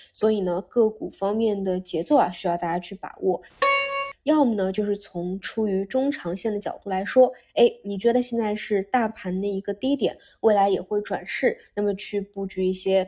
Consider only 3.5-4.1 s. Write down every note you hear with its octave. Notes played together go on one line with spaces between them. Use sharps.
C#5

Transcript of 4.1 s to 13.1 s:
要么呢，就是从出于中长线的角度来说，哎，你觉得现在是大盘的一个低点，未来也会转势，那么去布局一些。